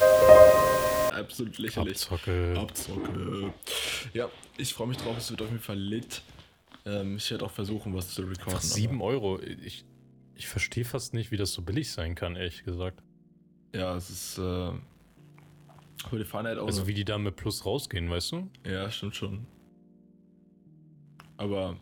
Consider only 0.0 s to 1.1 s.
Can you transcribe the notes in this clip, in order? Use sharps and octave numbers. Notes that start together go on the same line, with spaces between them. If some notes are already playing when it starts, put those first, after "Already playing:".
Already playing: C5 D#5
C5
D#5
C5